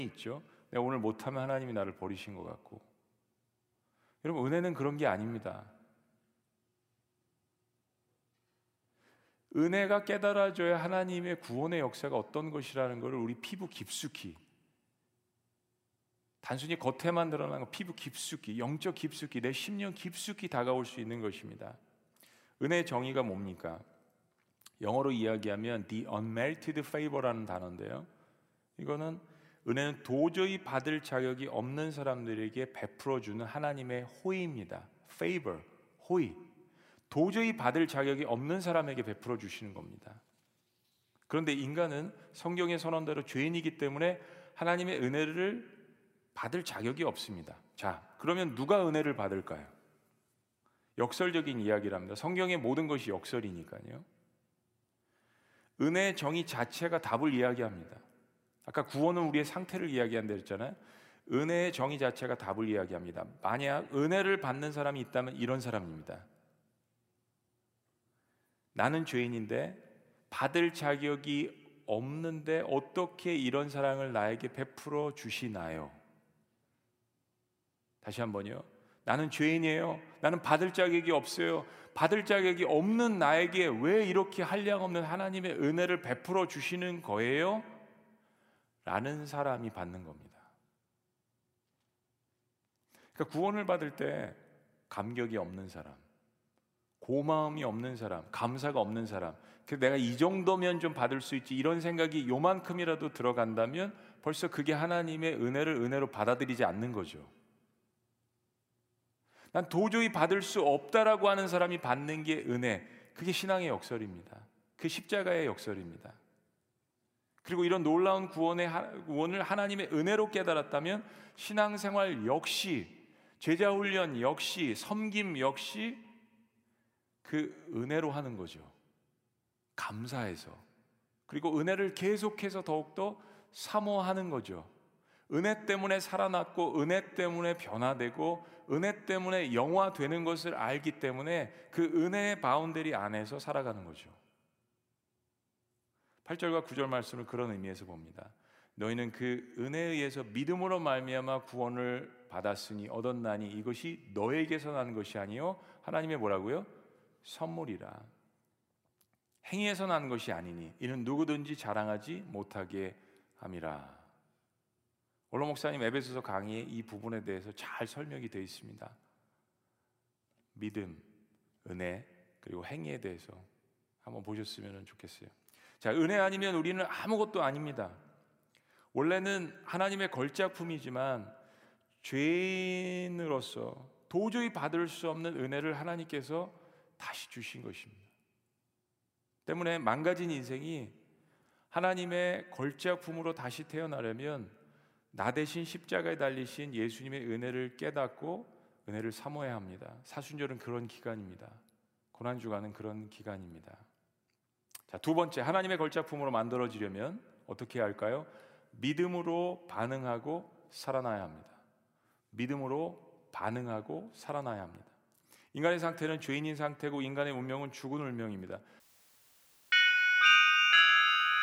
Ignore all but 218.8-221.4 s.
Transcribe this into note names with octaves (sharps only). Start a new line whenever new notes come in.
F#6 A#6 C#7 D#7 F#7
D#6 G6 D7 D#7 F7
E6 G#6 C7 F7 F#7